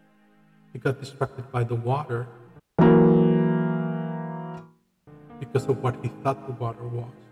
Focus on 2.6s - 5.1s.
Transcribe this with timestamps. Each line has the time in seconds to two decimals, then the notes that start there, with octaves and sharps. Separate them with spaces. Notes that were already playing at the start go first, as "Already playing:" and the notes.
2.78 E3 F#3 A#3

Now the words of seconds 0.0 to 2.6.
He got distracted by the water